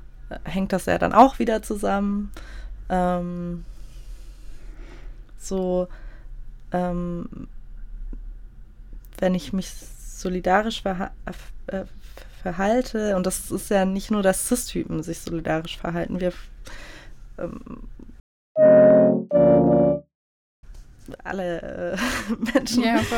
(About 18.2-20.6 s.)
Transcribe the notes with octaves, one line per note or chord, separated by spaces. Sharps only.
C#3 F#3 A3 C4 D#5
D2 D3 F3 A#3 C#4 D5
D5